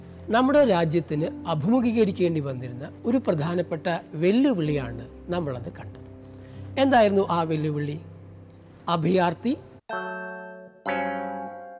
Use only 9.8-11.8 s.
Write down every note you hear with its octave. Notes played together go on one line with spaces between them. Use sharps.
F#3 A3 A5 G6
G2 F#3 C#4 C5 F5